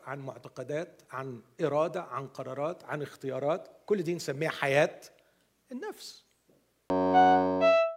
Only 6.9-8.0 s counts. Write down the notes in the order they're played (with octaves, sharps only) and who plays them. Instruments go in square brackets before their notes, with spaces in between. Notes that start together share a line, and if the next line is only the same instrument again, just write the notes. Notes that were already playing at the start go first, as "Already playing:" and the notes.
Already playing: [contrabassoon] F#2
[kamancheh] F#5
E5